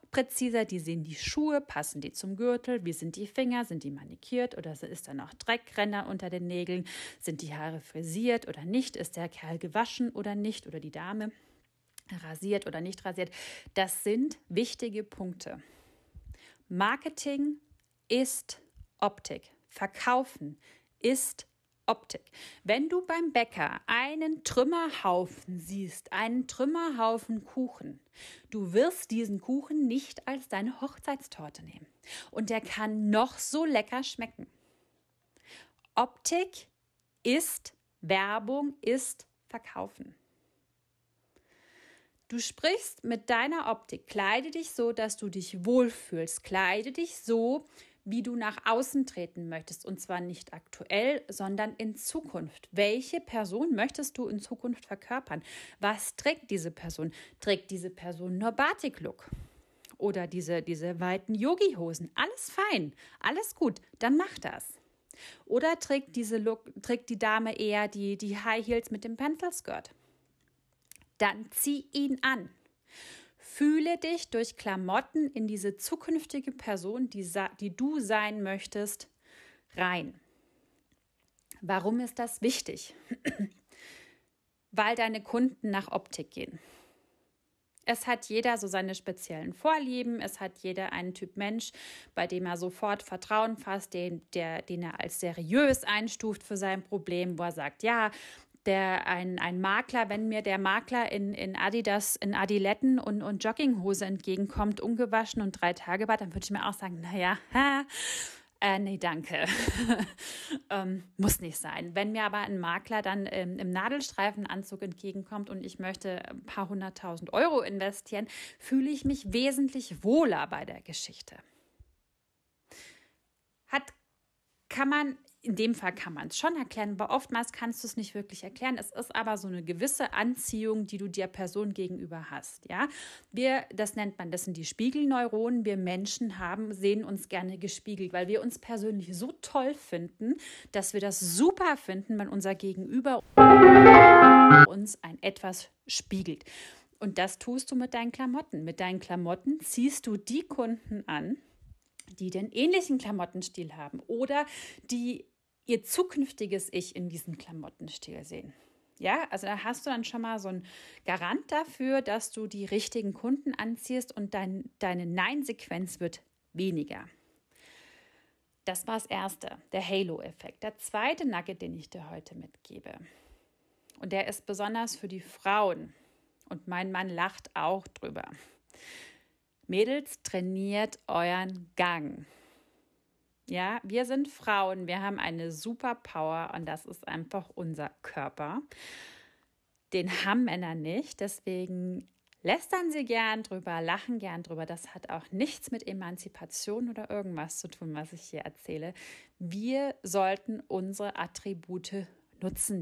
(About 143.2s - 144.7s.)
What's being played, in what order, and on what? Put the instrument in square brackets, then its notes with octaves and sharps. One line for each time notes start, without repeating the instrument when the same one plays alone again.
[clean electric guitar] C4 [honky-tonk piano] G#4
[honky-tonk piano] G4
[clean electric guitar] C4 [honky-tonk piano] F#4
[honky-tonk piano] G4
A4
[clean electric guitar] F4 [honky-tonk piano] G#4
[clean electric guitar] C4
D3